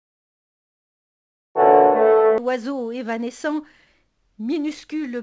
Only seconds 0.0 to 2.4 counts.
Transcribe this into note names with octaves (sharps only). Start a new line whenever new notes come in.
A#2 D3 E3 C#4 F#4 A4
A3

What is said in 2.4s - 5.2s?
oiseau évanescent, minuscule